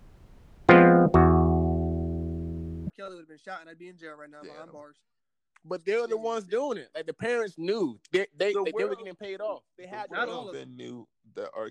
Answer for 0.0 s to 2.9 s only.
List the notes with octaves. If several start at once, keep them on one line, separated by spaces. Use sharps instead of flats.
F3 G#3 B3 C4 F4
E2 F#4